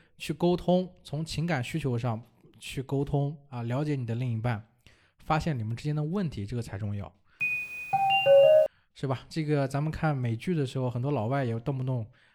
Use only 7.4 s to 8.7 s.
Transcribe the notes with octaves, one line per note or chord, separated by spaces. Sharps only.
D#7
G5
F7
C#5
D#5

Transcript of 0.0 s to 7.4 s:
去沟通，从情感需求上去沟通啊，了解你的另一半，发现你们之间的问题，这个才重要，